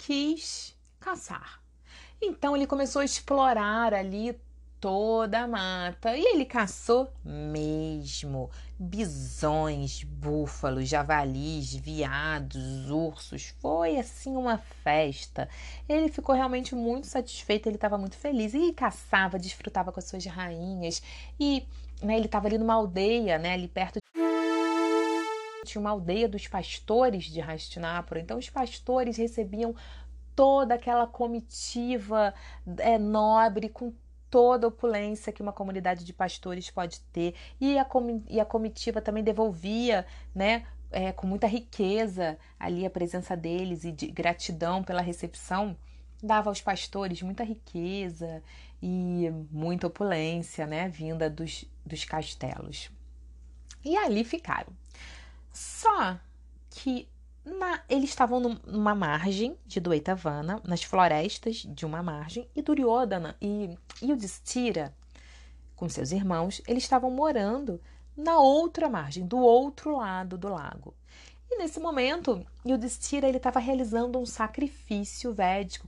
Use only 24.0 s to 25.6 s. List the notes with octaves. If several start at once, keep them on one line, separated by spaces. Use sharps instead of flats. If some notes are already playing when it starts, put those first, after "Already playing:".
E4 A4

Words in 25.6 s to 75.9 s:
tinha uma aldeia dos pastores de Hastinapura. Então os pastores recebiam toda aquela comitiva é, nobre com toda a opulência que uma comunidade de pastores pode ter. E a, e a comitiva também devolvia, né, é, com muita riqueza ali a presença deles e de gratidão pela recepção, dava aos pastores muita riqueza e muita opulência, né, vinda dos, dos castelos. E ali ficaram. Só que na, eles estavam numa margem de Duetavana, nas florestas de uma margem, e Duryodhana e Yudhishthira, com seus irmãos, eles estavam morando na outra margem, do outro lado do lago. E nesse momento, Yudhishthira ele estava realizando um sacrifício védico